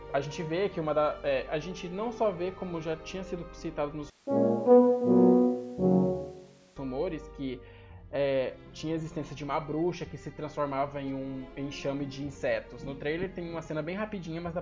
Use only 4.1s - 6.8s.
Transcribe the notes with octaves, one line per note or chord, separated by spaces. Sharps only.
A#2 G#3 C#4
B3
A#2 F#3 B3
D#2 C#3 F#3